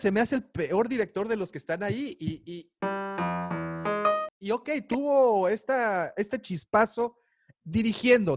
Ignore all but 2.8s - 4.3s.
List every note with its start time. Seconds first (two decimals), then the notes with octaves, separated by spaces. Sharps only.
2.82 G3
3.18 F2
3.51 E2
3.85 G#3
4.05 D#5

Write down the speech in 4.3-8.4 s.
y ok, tuvo esta, este chispazo dirigiendo,